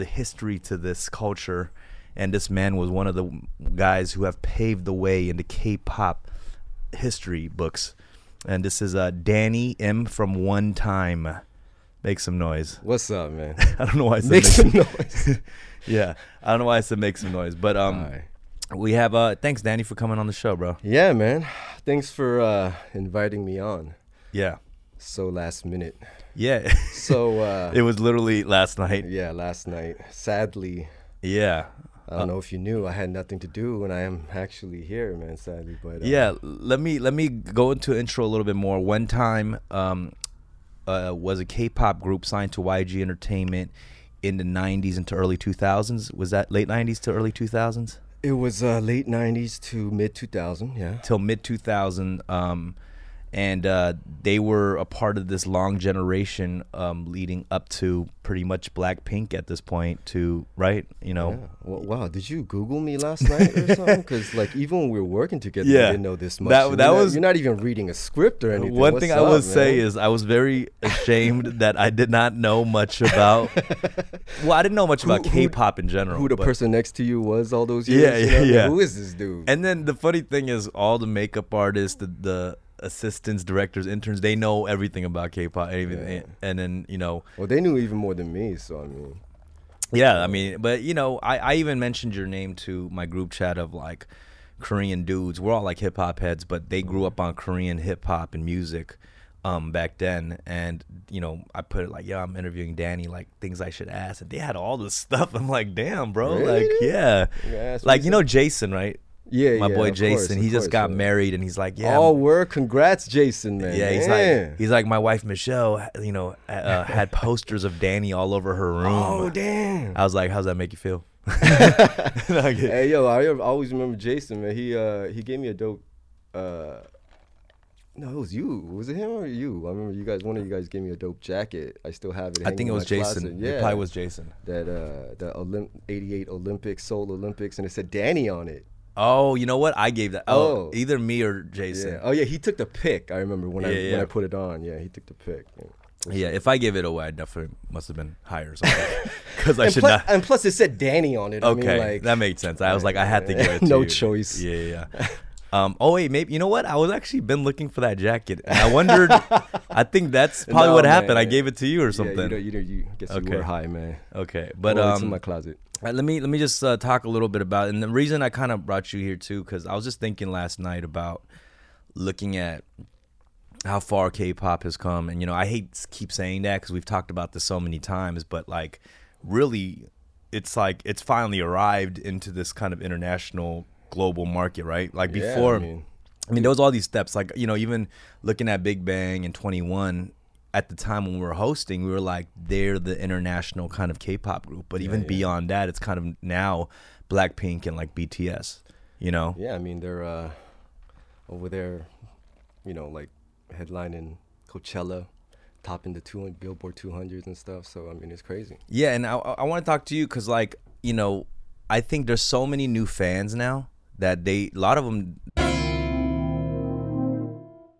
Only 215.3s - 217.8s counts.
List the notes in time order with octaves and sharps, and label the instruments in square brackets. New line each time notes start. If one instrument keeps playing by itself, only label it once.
[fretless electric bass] C#2 C#4 [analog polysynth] A#2 D#3 C4 [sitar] E4 F4 E5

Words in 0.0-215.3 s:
a history to this culture, and this man was one of the guys who have paved the way into K-pop history books. And this is uh, Danny Im from 1TYM. Make some noise. What's up, man? I don't know why I said Make some some- noise. yeah, I don't know why I said make some noise, but um, Alright. we have uh, thanks Danny for coming on the show, bro. Yeah, man. Thanks for uh, inviting me on. Yeah. So last minute. Yeah. So uh, it was literally last night. yeah, last night. Sadly, Yeah. I don't know if you knew I had nothing to do, and I am actually here, man. Sadly, but uh, Yeah, let me let me go into intro a little bit more. 1TYM um uh, was a K-pop group signed to YG Entertainment in the 90s into early 2000s. Was that late 90s to early 2000s? it was uh, late '90s to mid 2000. Yeah. Till mid 2000 um and uh, they were a part of this long generation um, leading up to pretty much Blackpink at this point to right you know Yeah. Well, wow, did you Google me last night or something? Because like even when we were working together, Yeah. I didn't know this much. That- that you're not- was- you're not even reading a script or anything. One What's thing I up, would say is I was very ashamed that I did not know much about. well, I didn't know much about Who- who- K-pop in general. who the person next to you was all those years. Yeah, you yeah, know? Yeah. Who is this dude? And then the funny thing is, all the makeup artists, the, the assistants, directors, interns, they know everything about K-pop. Everything. Yeah. And then you know, well, they knew even more than me. So I mean, yeah. I mean, but you know, I, I even mentioned your name to my group chat of like Korean dudes. We're all like hip hop heads, but they grew up on Korean hip hop and music. Um, back then, and you know, I put it like, "Yeah, I'm interviewing Danny, like things I should ask," and they had all this stuff. I'm like, "Damn, bro!" Really? Like, yeah, asked like you know, Jason, right? Yeah, my yeah, boy Jason. course, he just course, got yeah. married, and he's like, yeah, Oh, word! Congrats, Jason, man. yeah. He's Man. like, he's like, my wife Michelle, you know, uh, had posters of Danny all over her room. oh damn. I was like, how's that make you feel? Hey yo, I always remember Jason, man. He uh he gave me a dope. uh No, it was you. Was it him or you? I remember you guys. One of you guys gave me a dope jacket. I still have it. I think it was Jason. closet. It Yeah, probably was Jason. that uh the Olymp- 88 Olympics, Seoul Olympics, and it said Danny on it. Oh, you know what? I gave that. Oh, Oh. either me or Jason. Yeah. Oh yeah, he took the pick. I remember when I Yeah, when. I put it on. Yeah, he took the pick. Yeah. Yeah, if I gave it away, I definitely must have been higher or something. Because I should plus, not. and plus, it said Danny on it. I Okay, mean, like, that made sense. I was like, I had to give it to No choice. Yeah, yeah. yeah. Um, oh wait, maybe you know what? I was actually been looking for that jacket, and I wondered. I think that's probably No, what happened. I gave it to you or Yeah, something. you, know, you, know, you guess Okay. you were high, man. okay, but Well, it's in um, my closet. Uh, let me let me just uh, talk a little bit about and the reason I kind of brought you here too because I was just thinking last night about looking at how far K-pop has come and you know I hate to keep saying that because we've talked about this so many times but like really it's like it's finally arrived into this kind of international global market, right? Like Yeah, I before, mean- I mean, there was all these steps. Like you know, even looking at Big Bang and 2NE1. At the time when we were hosting, we were like, they're the international kind of K-pop group. But even yeah. beyond that, it's kind of now Blackpink and like BTS. You know? Yeah, I mean they're uh, over there, you know, like headlining Coachella, topping the 200 Billboard 200s and stuff. So I mean, it's crazy. Yeah, and I, I want to talk to you because, like, you know, I think there's so many new fans now that they, a lot of them